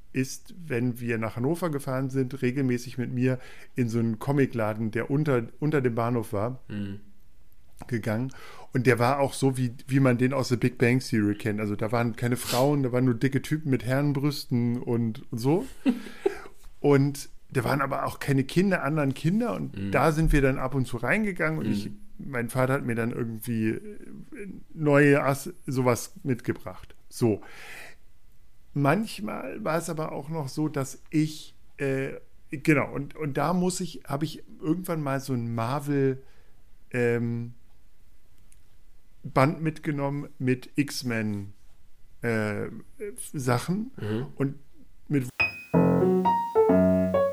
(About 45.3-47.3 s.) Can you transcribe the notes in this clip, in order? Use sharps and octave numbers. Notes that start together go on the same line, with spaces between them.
D#7
F1
F#3
A#5
A4
F#2
C#5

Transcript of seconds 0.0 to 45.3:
ist, wenn wir nach Hannover gefahren sind, regelmäßig mit mir in so einen Comicladen, der unter, unter dem Bahnhof war, Mhm. gegangen. Und der war auch so, wie, wie man den aus der Big Bang Theory kennt. Also da waren keine Frauen, da waren nur dicke Typen mit Herrenbrüsten und, und so. und da waren aber auch keine Kinder, anderen Kinder. Und da sind wir dann ab und zu reingegangen. Und ich, mein Vater hat mir dann irgendwie neue Ass, sowas mitgebracht. So. Manchmal war es aber auch noch so, dass ich, äh, genau, und, und da muss ich, habe ich irgendwann mal so ein Marvel, ähm, Band mitgenommen mit X-Men äh, Sachen Mhm. und mit